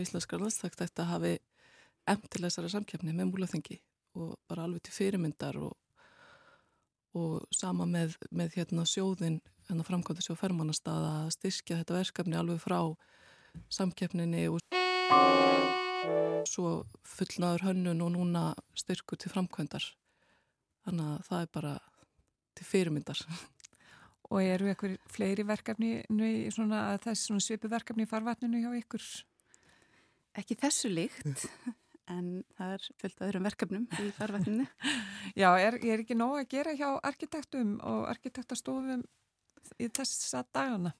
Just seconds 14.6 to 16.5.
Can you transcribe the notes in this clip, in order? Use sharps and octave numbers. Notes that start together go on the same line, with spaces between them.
F#4
F2 D#3 C#4 F#5 C6 D6
E3 A4 D5